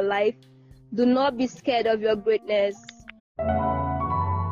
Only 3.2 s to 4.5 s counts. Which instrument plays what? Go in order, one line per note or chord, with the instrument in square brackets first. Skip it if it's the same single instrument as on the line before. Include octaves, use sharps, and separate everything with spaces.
[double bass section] E2 C#3 A3 C#4 [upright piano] E5
[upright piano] F#5
B5
[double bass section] F#2 E3 A3 [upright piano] C#6
[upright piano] B5
A5